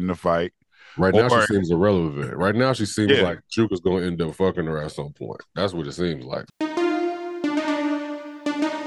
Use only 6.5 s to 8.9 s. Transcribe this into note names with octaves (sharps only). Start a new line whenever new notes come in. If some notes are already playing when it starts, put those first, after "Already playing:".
D#4
F4
D4
D#4
D4
D4
D#4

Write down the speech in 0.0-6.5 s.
in a fight. Right now, or- she seems irrelevant. Right now, she seems Yeah. like Juke is going to end up fucking her at some point. That's what it seems like.